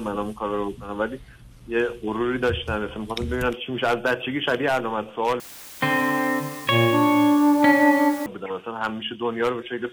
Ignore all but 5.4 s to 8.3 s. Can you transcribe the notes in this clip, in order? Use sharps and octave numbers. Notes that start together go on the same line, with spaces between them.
D3 C4
A#2 C#5
D4
C#4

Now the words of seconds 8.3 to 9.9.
بودم. مثلا همیشه دنیا رو به شکل